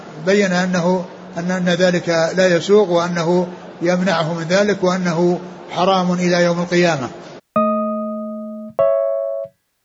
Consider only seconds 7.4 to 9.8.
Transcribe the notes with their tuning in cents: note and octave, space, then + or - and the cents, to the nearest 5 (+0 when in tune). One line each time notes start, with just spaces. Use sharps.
A3 +0 D#5 +10 D#6 +0
C#5 +0 E5 +0